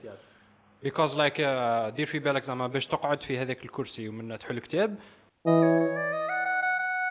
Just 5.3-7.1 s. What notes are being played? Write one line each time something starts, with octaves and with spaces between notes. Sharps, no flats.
E3 D#5
C#5
C#5
D5
D#5
F#5
F#5
F#5
F#5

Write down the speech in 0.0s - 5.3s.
yes because like uh, دير في بالك زعما باش تقعد في هذاك الكرسي ومن تحل كتاب